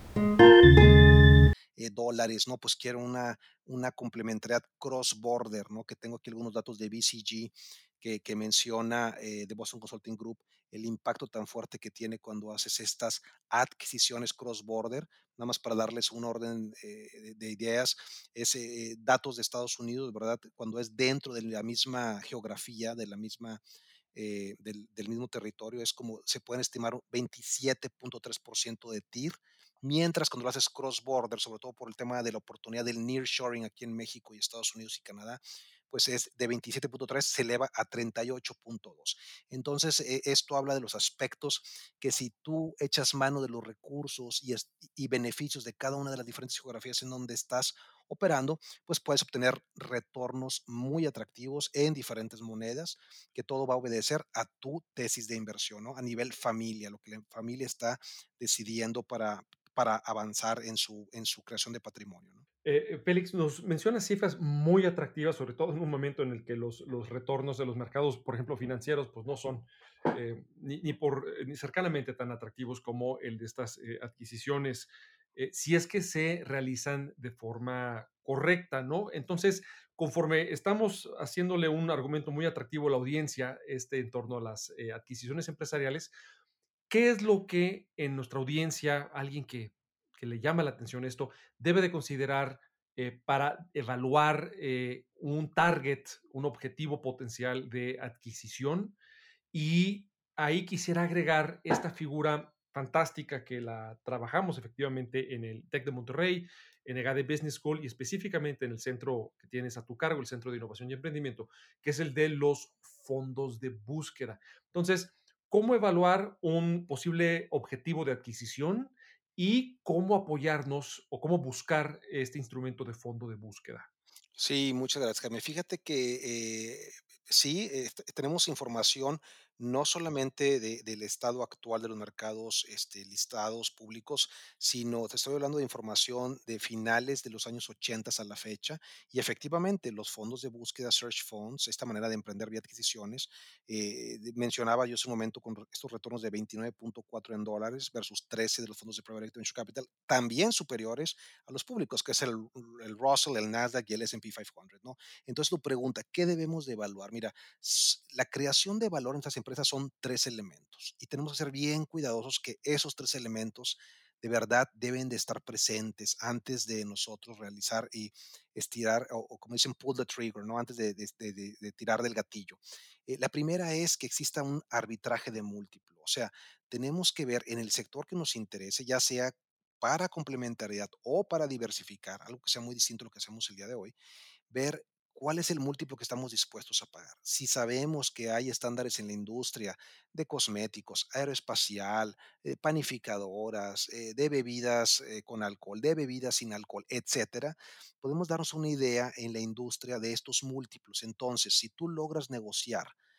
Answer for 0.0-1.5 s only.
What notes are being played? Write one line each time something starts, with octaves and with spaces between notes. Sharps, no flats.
G#3
F4 A#4 A5 G6
D#2 C#3 A6
G#3 G#4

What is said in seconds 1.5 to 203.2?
eh, dólares, ¿no? Pues quiero una, una complementariedad cross-border, ¿no? Que tengo aquí algunos datos de BCG que, menciona eh, de Boston Consulting Group, el impacto tan fuerte que tiene cuando haces estas adquisiciones cross-border, nada más para darles un orden eh, de, ideas, es eh, datos de Estados Unidos, ¿verdad? Cuando es dentro de la misma geografía, de la misma eh, del, mismo territorio, es como se pueden estimar 27.3% de TIR, mientras cuando lo haces cross-border, sobre todo por el tema de la oportunidad del nearshoring aquí en México y Estados Unidos y Canadá, pues es de 27.3 se eleva a 38.2. Entonces, e, esto habla de los aspectos que si tú echas mano de los recursos y, y beneficios de cada una de las diferentes geografías en donde estás operando, pues puedes obtener retornos muy atractivos en diferentes monedas, que todo va a obedecer a tu tesis de inversión, ¿no? A nivel familia, lo que la familia está decidiendo para, para avanzar en su, en su creación de patrimonio. ¿no? Eh, Félix, nos menciona cifras muy atractivas, sobre todo en un momento en el que los, los retornos de los mercados, por ejemplo, financieros, pues no son eh, ni, por, ni cercanamente tan atractivos como el de estas eh, adquisiciones eh, si es que se realizan de forma correcta, ¿no? Entonces, conforme estamos haciéndole un argumento muy atractivo a la audiencia este, en torno a las eh, adquisiciones empresariales, ¿qué es lo que en nuestra audiencia, alguien que, le llama la atención esto, debe de considerar eh, para evaluar un target, un objetivo potencial de adquisición? Y ahí quisiera agregar esta figura fantástica que la trabajamos efectivamente en el TEC de Monterrey, en EGADE Business School y específicamente en el centro que tienes a tu cargo, el Centro de Innovación y Emprendimiento, que es el de los fondos de búsqueda. Entonces, ¿cómo evaluar un posible objetivo de adquisición y cómo apoyarnos o cómo buscar este instrumento de fondo de búsqueda? Sí, muchas gracias, Jaime. Fíjate que eh, sí, este, tenemos información no solamente del estado actual de los mercados este, listados públicos, sino te estoy hablando de información de finales de los años 80 a la fecha. Y efectivamente, los fondos de búsqueda, search funds, esta manera de emprender vía adquisiciones, eh, mencionaba yo hace un momento con estos retornos de 29.4 en dólares versus 13 de los fondos de private venture capital, también superiores a los públicos, que es el, el Russell, el Nasdaq y el S&P 500, ¿no? Entonces tu pregunta, ¿qué debemos de evaluar? Mira, la creación de valor en estas empresas son tres elementos y tenemos que ser bien cuidadosos que esos tres elementos de verdad deben de estar presentes antes de nosotros realizar y estirar, o, como dicen, pull the trigger, ¿no? Antes de, tirar del gatillo. Eh, la primera es que exista un arbitraje de múltiplo, o sea, tenemos que ver en el sector que nos interese, ya sea para complementariedad o para diversificar, algo que sea muy distinto a lo que hacemos el día de hoy, ver cuál es el múltiplo que estamos dispuestos a pagar. Si sabemos que hay estándares en la industria de cosméticos, aeroespacial, eh, panificadoras, eh, de bebidas eh, con alcohol, de bebidas sin alcohol, etcétera, podemos darnos una idea en la industria de estos múltiplos. Entonces, si tú logras negociar